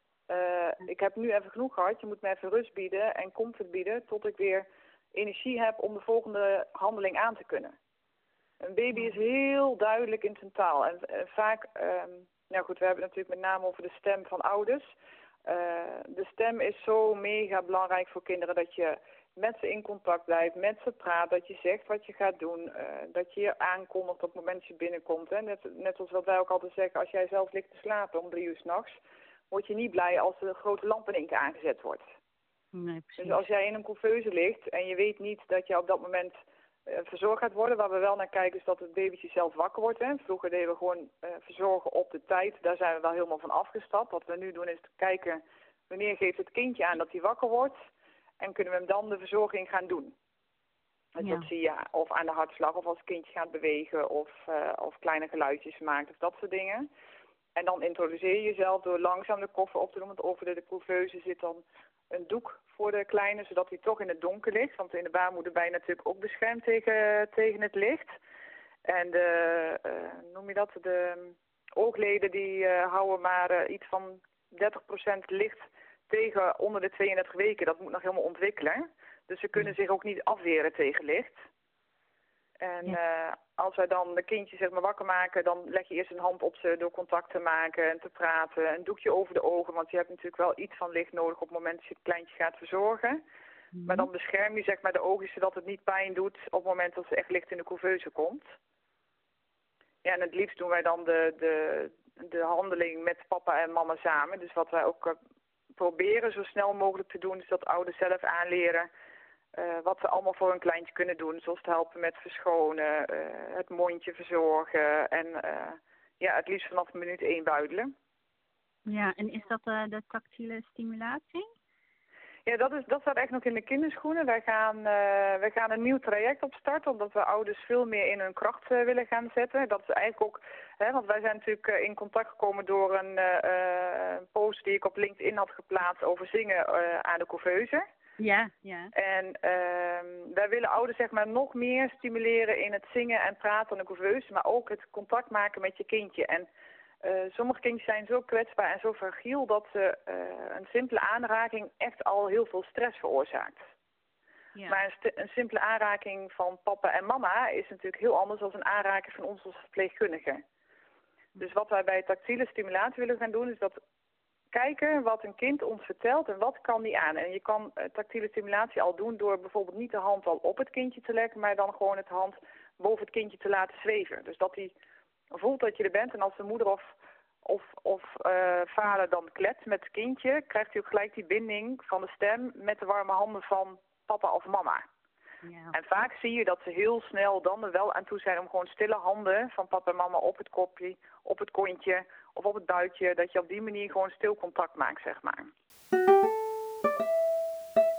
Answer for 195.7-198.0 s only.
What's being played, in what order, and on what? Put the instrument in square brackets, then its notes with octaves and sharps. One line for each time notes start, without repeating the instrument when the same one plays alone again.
[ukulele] F#4
G4
A4
D5
E5
E5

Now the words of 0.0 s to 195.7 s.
uh, ik heb nu even genoeg gehad, je moet me even rust bieden en comfort bieden tot ik weer energie heb om de volgende handeling aan te kunnen. Een baby is heel duidelijk in zijn taal. En vaak, um, nou goed, we hebben het natuurlijk met name over de stem van ouders. Uh, de stem is zo mega belangrijk voor kinderen dat je met ze in contact blijft, met ze praat, dat je zegt wat je gaat doen, dat je je aankondigt op het moment dat je binnenkomt. Hè. Net, net zoals wat wij ook altijd zeggen, als jij zelf ligt te slapen om drie uur s'nachts, word je niet blij als de grote lamp in één keer aangezet wordt. Nee, dus als jij in een couveuse ligt en je weet niet dat je op dat moment uh, verzorgd gaat worden, waar we wel naar kijken is dat het babytje zelf wakker wordt. Hè. Vroeger deden we gewoon uh, verzorgen op de tijd, daar zijn we wel helemaal van afgestapt. Wat we nu doen is kijken wanneer geeft het kindje aan dat hij wakker wordt en kunnen we hem dan de verzorging gaan doen. Dus ja. dat zie je of aan de hartslag of als het kindje gaat bewegen of, uh, of kleine geluidjes maakt of dat soort dingen. En dan introduceer je jezelf door langzaam de koffer op te doen. Want over de, de couveuse zit dan een doek voor de kleine, zodat hij toch in het donker ligt. Want in de baarmoeder ben je natuurlijk ook beschermd tegen, tegen het licht. En de, uh, noem je dat, de oogleden die uh, houden maar uh, iets van 30% licht tegen onder de 32 weken. Dat moet nog helemaal ontwikkelen. Dus ze kunnen zich ook niet afweren tegen licht. En ja. uh, als wij dan de kindje zeg maar wakker maken, dan leg je eerst een hand op ze door contact te maken en te praten. Een doekje over de ogen, want je hebt natuurlijk wel iets van licht nodig op het moment dat je het kleintje gaat verzorgen. Mm -hmm. Maar dan bescherm je zeg maar de ogen zodat het niet pijn doet op het moment dat ze echt licht in de couveuse komt. Ja, en het liefst doen wij dan de, de, de handeling met papa en mama samen. Dus wat wij ook uh, proberen zo snel mogelijk te doen, is dat ouders zelf aanleren wat ze allemaal voor een kleintje kunnen doen. Zoals te helpen met verschonen, uh, het mondje verzorgen en uh, ja, het liefst vanaf minuut één buidelen. Ja, en is dat de tactiele stimulatie? Ja, dat, is, dat staat echt nog in de kinderschoenen. Wij gaan, uh, wij gaan een nieuw traject opstarten, omdat we ouders veel meer in hun kracht uh, willen gaan zetten. Dat is eigenlijk ook, hè, want wij zijn natuurlijk uh, in contact gekomen door een post die ik op LinkedIn had geplaatst over zingen aan de couveuse. Ja, ja. En ehm, wij willen ouders zeg maar nog meer stimuleren in het zingen en praten aan de couveuse, maar ook het contact maken met je kindje. En uh, sommige kindjes zijn zo kwetsbaar en zo fragiel dat ze, uh, een simpele aanraking echt al heel veel stress veroorzaakt. Ja. Maar een, een, simpele aanraking van papa en mama is natuurlijk heel anders dan een aanraking van ons als verpleegkundige. Dus wat wij bij tactiele stimulatie willen gaan doen is dat kijken wat een kind ons vertelt en wat kan die aan. En je kan uh, tactiele stimulatie al doen door bijvoorbeeld niet de hand al op het kindje te leggen, maar dan gewoon het hand boven het kindje te laten zweven. Dus dat hij voelt dat je er bent en als de moeder of, of, of uh, vader dan kletst met het kindje, krijgt hij ook gelijk die binding van de stem met de warme handen van papa of mama. Ja. En vaak zie je dat ze heel snel dan er wel aan toe zijn om gewoon stille handen van papa en mama op het kopje, op het kontje of op het buitje, dat je op die manier gewoon stil contact maakt, zeg maar.